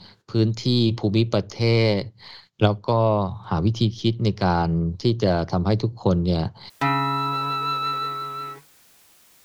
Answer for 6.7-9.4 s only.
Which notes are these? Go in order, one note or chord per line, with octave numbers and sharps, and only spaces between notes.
C#3 E6